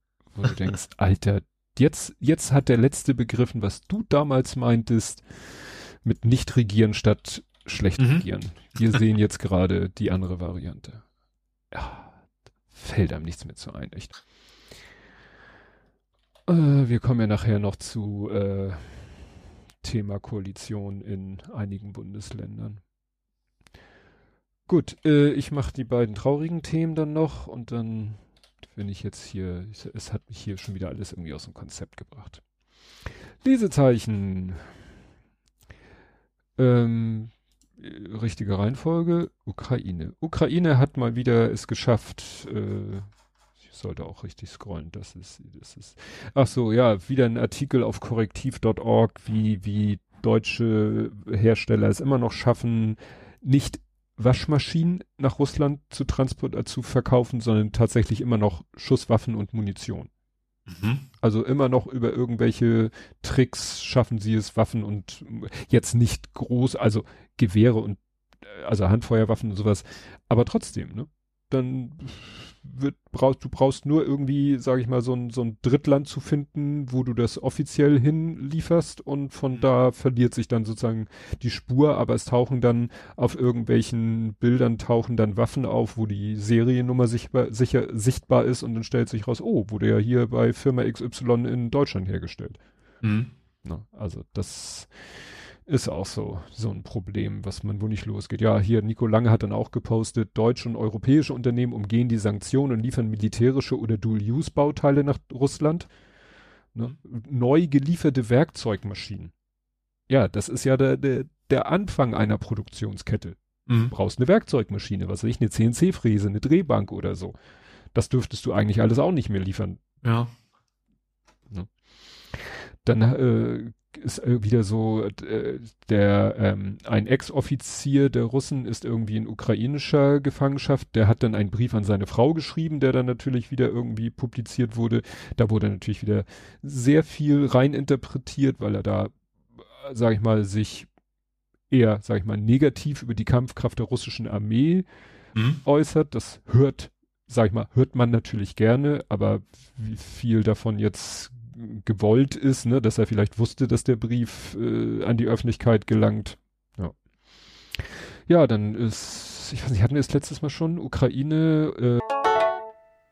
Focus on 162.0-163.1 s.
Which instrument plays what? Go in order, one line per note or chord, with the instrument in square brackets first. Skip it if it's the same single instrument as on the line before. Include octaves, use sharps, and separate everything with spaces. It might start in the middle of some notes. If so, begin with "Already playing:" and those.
Already playing: [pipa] A3
C#4
[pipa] F#4 [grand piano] A4
[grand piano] E5
[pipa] A3